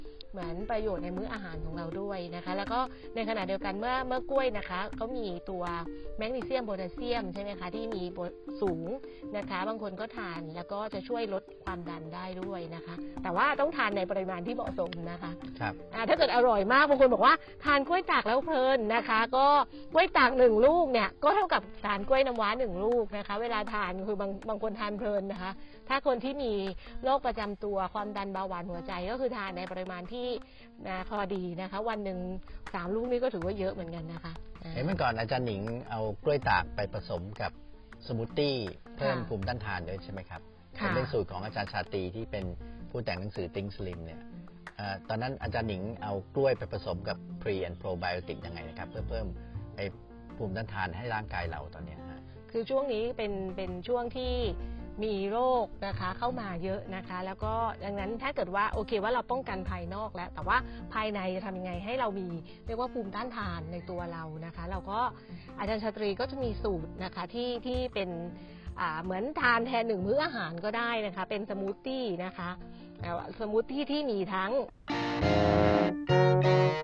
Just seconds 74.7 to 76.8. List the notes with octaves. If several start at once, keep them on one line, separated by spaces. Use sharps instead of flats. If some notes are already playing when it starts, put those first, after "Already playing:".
D4 F4 A#4
D#1 F2 G#2 F3 F#3 D4 F5
D4
C#3 F#3 A#4
F#3 A#4 D#5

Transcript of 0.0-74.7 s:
เหมือนประโยชน์ในมื้ออาหารของเราด้วยนะคะ แล้วก็ในขณะเดียวกันเมื่อเมื่อกล้วยนะคะเขามีตัวแมกนีเซียมโพแทสเซียมใช่ไหมคะที่มีสูงนะคะ บางคนก็ทานแล้วก็จะช่วยลดความดันได้ด้วยนะคะ แต่ว่าต้องทานในปริมาณที่เหมาะสมนะคะครับอ่าถ้าเกิดอร่อยมากบางคนบอกว่าทานกล้วยตากแล้วเพลินนะคะ ก็กล้วยตากหนึ่งลูกเนี่ยก็เท่ากับทานกล้วยน้ำว้าหนึ่งลูกนะคะ เวลาทานคือบางบางคนทานเพลินนะคะถ้าคนที่มีโรคประจำตัวความดันเบาหวานหัวใจก็คือทานในปริมาณที่นะพอดีนะคะ วันหนึ่งสามลูกนี่ก็ถือว่าเยอะเหมือนกันนะคะอ่าเห็นเมื่อก่อนอาจารย์หนิงเอากล้วยตากไปผสมกับสมูทตี้เพิ่มค่ะภูมิต้านทานด้วยใช่ไหมครับค่ะเป็นสูตรของอาจารย์ชาตรีที่เป็น ผู้แต่งหนังสือ Think Slim เนี่ย เอ่อตอนนั้นอาจารย์หนิงเอากล้วยไปผสมกับ Pre and Probiotic ยังไงนะครับ เพื่อเพิ่ม ไอ้ภูมิต้านทานให้ร่างกายเราตอนเนี้ยฮะคือช่วงนี้เป็นเป็นช่วงที่มีโรคนะคะเข้ามาเยอะนะคะ แล้วก็ดังนั้นถ้าเกิดว่าโอเคว่าเราป้องกันภายนอกแล้ว แต่ว่าภายในจะทำยังไงให้เรามีเรียกว่าภูมิต้านทานในตัวเรานะคะ เราก็อาจารย์ชาตรีก็จะมีสูตรนะคะที่ที่เป็นเหมือนทานแทนหนึ่งมื้ออาหารก็ได้นะคะ เป็นสมูทตี้นะคะสมูทตี้ที่มีทั้ง